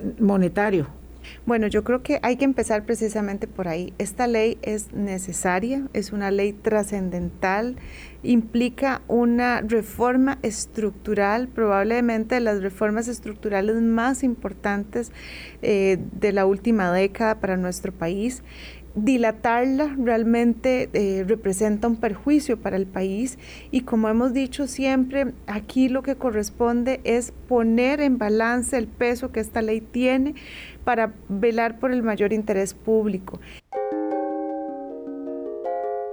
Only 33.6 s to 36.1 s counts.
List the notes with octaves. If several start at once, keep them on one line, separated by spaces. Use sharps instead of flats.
G#4 C5 G5
D#4
G4 C#5 G5
D#4
G4 C#5 G5
C#4
F4 A#4 D#5
C#4
F4 A#4 D#5
G#4
C5 F5 G#5
G#4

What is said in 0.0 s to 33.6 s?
Monetario. Bueno, yo creo que hay que empezar precisamente por ahí. Esta ley es necesaria, es una ley trascendental, implica una reforma estructural, probablemente de las reformas estructurales más importantes eh, de la última década para nuestro país dilatarla realmente eh, representa un perjuicio para el país y como hemos dicho siempre, aquí lo que corresponde es poner en balance el peso que esta ley tiene para velar por el mayor interés público.